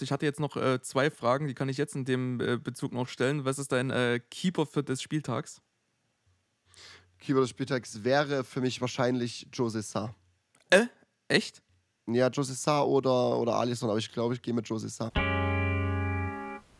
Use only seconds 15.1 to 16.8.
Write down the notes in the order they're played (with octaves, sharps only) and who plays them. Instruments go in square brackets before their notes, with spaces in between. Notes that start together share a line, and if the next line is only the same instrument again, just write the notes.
[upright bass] F#2 [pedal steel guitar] G#3 C#4 G4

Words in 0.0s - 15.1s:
Ich hatte jetzt noch äh, zwei Fragen, die kann ich jetzt in dem äh, Bezug noch stellen. Was ist dein äh, Keeper für des Spieltags? Keeper des Spieltags wäre für mich wahrscheinlich Jose Sa. Äh? Echt? Ja, Jose Sa oder, oder Alisson, aber ich glaube, ich gehe mit Jose Sa.